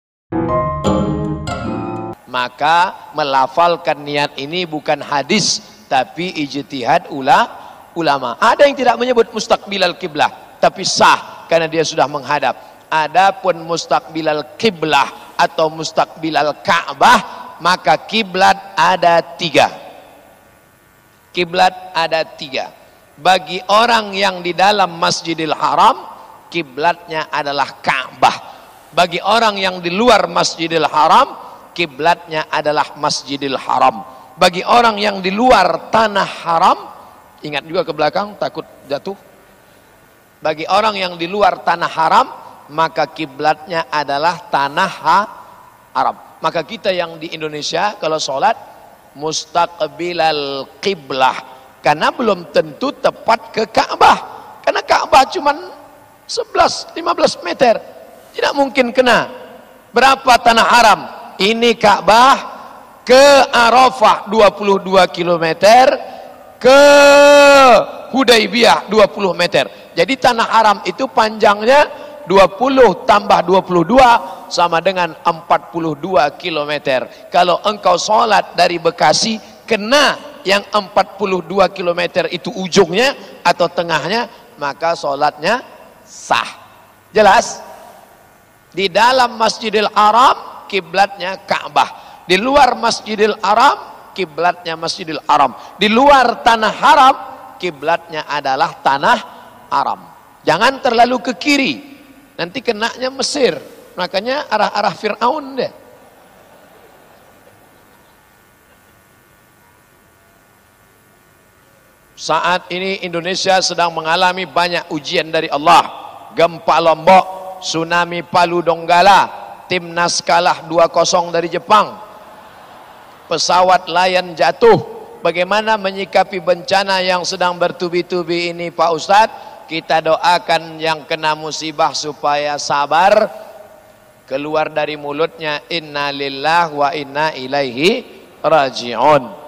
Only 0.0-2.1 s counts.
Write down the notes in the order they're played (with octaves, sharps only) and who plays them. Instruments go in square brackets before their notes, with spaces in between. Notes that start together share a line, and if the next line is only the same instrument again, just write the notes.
[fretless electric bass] G1 G2 B2 [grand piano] E3 F3 B3
[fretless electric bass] D#1 D2 [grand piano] D#5 C6
[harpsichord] C2 G#2 D6 [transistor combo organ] D#3 G#3 D#4
[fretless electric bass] A#2 [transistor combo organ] C4 C#5 [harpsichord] E5 F5
[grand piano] A2 F3 [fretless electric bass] D4 [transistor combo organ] D#6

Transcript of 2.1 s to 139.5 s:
Maka melafalkan niat ini bukan hadis tapi ijtihad ula, ulama. Ada yang tidak menyebut mustaqbilal kiblah tapi sah karena dia sudah menghadap. Adapun mustaqbilal kiblah atau mustaqbilal ka'bah maka kiblat ada tiga. Kiblat ada tiga bagi orang yang di dalam Masjidil Haram kiblatnya adalah Ka'bah. Bagi orang yang di luar Masjidil Haram kiblatnya adalah Masjidil Haram. Bagi orang yang di luar tanah haram ingat juga ke belakang takut jatuh. Bagi orang yang di luar tanah haram maka kiblatnya adalah tanah haram. Maka kita yang di Indonesia kalau sholat mustaqbilal qiblah karena belum tentu tepat ke Ka'bah. Karena Ka'bah cuma 11 15 meter. Tidak mungkin kena. Berapa tanah haram? Ini Ka'bah ke Arafah 22 km ke Hudaybiyah 20 meter. Jadi tanah haram itu panjangnya 20 tambah 22 sama dengan 42 km kalau engkau sholat dari Bekasi kena yang 42 km itu ujungnya atau tengahnya maka sholatnya sah jelas Di dalam Masjidil Haram kiblatnya Ka'bah. Di luar Masjidil Haram kiblatnya Masjidil Haram. Di luar tanah haram kiblatnya adalah tanah haram. Jangan terlalu ke kiri. Nanti kenaknya Mesir. Makanya arah-arah Fir'aun deh. Saat ini Indonesia sedang mengalami banyak ujian dari Allah. Gempa Lombok, tsunami Palu Donggala, timnas kalah 2-0 dari Jepang. Pesawat layan jatuh. Bagaimana menyikapi bencana yang sedang bertubi-tubi ini Pak Ustadz? Kita doakan yang kena musibah supaya sabar. Keluar dari mulutnya inna lillah wa inna ilaihi raji'un.